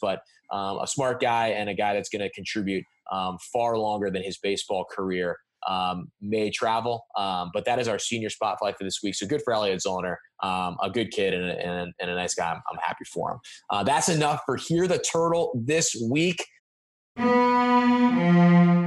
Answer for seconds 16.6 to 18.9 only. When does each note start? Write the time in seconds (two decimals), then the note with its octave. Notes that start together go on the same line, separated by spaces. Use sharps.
17.19 B3
18.14 F3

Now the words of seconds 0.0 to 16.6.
But um, a smart guy and a guy that's going to contribute um, far longer than his baseball career um, may travel. Um, but that is our senior spotlight for this week. So good for Elliot Zollner, um, a good kid and a, and, and a nice guy. I'm, I'm, happy for him. Uh, that's enough for Hear the Turtle this week.